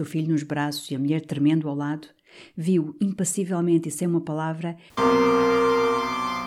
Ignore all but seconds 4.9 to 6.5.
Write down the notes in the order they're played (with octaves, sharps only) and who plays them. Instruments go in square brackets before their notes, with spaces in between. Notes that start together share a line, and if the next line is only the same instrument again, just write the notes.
[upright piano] B1 C3 [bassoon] A#4 [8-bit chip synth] C6 D6